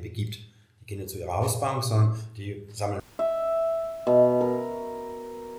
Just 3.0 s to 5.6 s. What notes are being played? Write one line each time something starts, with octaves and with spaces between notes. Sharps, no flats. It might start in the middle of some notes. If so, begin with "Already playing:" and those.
E5
B2
A#4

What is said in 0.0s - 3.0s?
begibt. Die gehen nicht zu ihrer Hausbank, sondern die sammeln